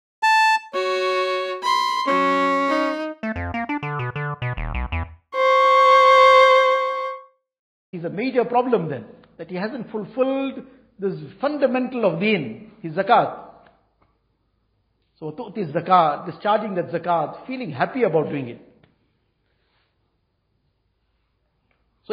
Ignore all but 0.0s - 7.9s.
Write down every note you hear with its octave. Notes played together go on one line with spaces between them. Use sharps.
A5
F#4 C#5
B5 C6
F#3 C#4
D#4
A3
F2
A#3
D4
D3
B2
D3
B2
D#1
B1
E2
C5 C#6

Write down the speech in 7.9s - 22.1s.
is a major problem then, that he hasn't fulfilled this fundamental of deen, his zakat. So tu'ti zakat, discharging that zakat, feeling happy about doing it. So